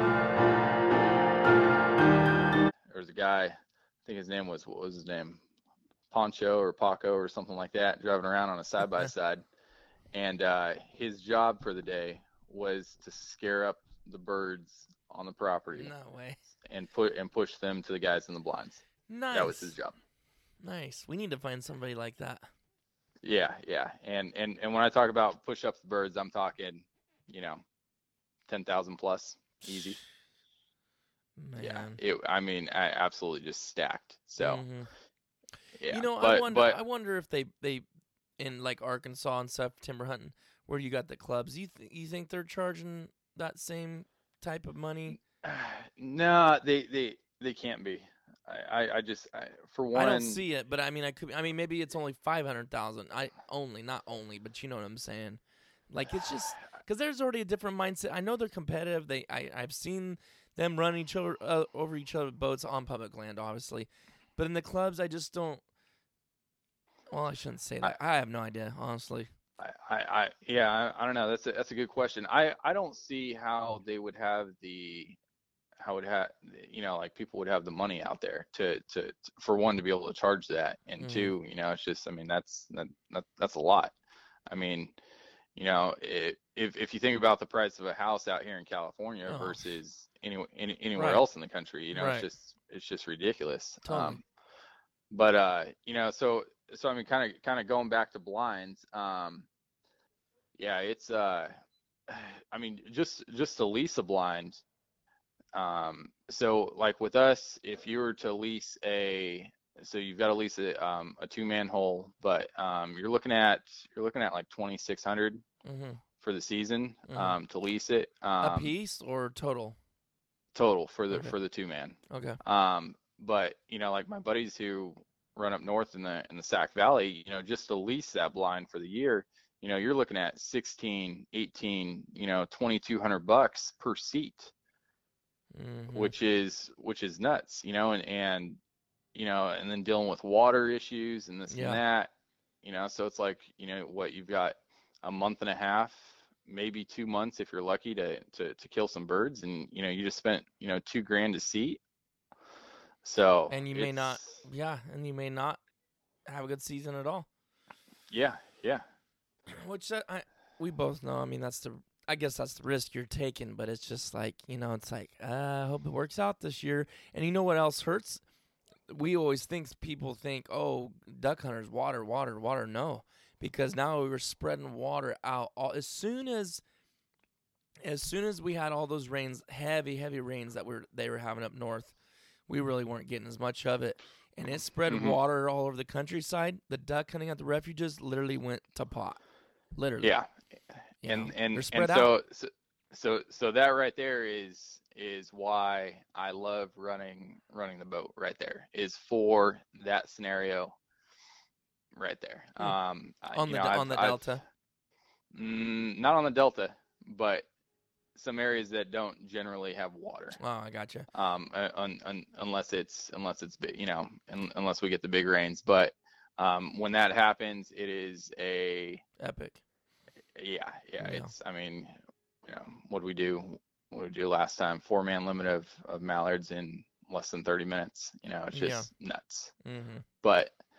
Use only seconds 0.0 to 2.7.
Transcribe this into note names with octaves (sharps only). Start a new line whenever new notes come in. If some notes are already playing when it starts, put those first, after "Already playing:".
Already playing: C2 A#2 F3 A3 F6
C2 A#2 F3 A3
C2 A#2 F3 A3
C2 A#2 F3 A3 F6
D#2 D#3 G3 G6
G6
D#3 G3 A6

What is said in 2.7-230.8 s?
there was a guy, I think his name was what was his name, Poncho or Paco or something like that, driving around on a side by side, and uh, his job for the day was to scare up the birds on the property No way. and put and push them to the guys in the blinds. Nice. That was his job. Nice. We need to find somebody like that. Yeah, yeah. And and and when I talk about push up the birds, I'm talking, you know, ten thousand plus, easy. Man. Yeah. It. I mean, I absolutely just stacked. So Mhm. yeah. you know, I wonder. But I wonder if they they in like Arkansas and stuff, timber hunting, where you got the clubs. You th- you think they're charging that same type of money? no, they they they can't be. I I, I just I, for one. I don't see it, but I mean, I could. I mean, maybe it's only five hundred thousand. I only, not only, but you know what I'm saying. Like it's just because there's already a different mindset. I know they're competitive. They, I, I've seen them run each other uh, over each other boats on public land, obviously, but in the clubs, I just don't. Well, I shouldn't say that. I have no idea, honestly. I, I, I yeah, I, I don't know. That's a that's a good question. I I don't see how they would have the how would have you know like people would have the money out there to to, to for one to be able to charge that and Mhm. two you know it's just I mean that's that, that that's a lot. I mean you know it, if if you think about the price of a house out here in California Oh. versus any, any anywhere Right. else in the country, you know Right. it's just it's just ridiculous. Totally. Um, but uh, you know, so so I mean, kind of kind of going back to blinds. Um, yeah, it's uh, I mean, just just to lease a blind. Um, so like with us, if you were to lease a, so you've got to lease a um, a two man hole, but um, you're looking at you're looking at like twenty six hundred hmm for the season Mhm. um, to lease it a um, piece or total? total for the Okay. for the two man. Okay. Um, but you know, like my buddies who run up north in the in the Sac Valley, you know, just to lease that blind for the year, you know, you're looking at 16, 18, you know, 2200 bucks per seat, Mhm. which is which is nuts, you know, and and you know, and then dealing with water issues and this Yeah. and that, you know, so it's like, you know, what you've got a month and a half, maybe two months if you're lucky to to to kill some birds and you know, you just spent, you know, 2 grand a seat. So and you may not. Yeah, and you may not have a good season at all. Yeah, yeah. Which uh, I we both know. I mean, that's the I guess that's the risk you're taking. But it's just like you know, it's like uh, I hope it works out this year. And you know what else hurts? We always think people think, oh, duck hunters, water, water, water. No, because now we were spreading water out. All, as soon as as soon as we had all those rains, heavy, heavy rains that were they were having up north, we really weren't getting as much of it. And it spread Mhm. water all over the countryside. The duck hunting at the refuges literally went to pot. Literally. Yeah. You and know, and and so, so so so that right there is is why I love running running the boat right there is for that scenario right there. Hmm. Um, on the know, on I've- the I've- delta. Mm, not on the delta, but some areas that don't generally have water. Oh, I gotcha. Um, uh, un, un, unless it's unless it's big, you know, un, unless we get the big rains. But um, when that happens, it is a Epic. yeah, yeah. Yeah. It's I mean, you know, what do we do? What did we do last time? Four man limit of of mallards in less than 30 minutes. You know, it's Yeah. just nuts hmm but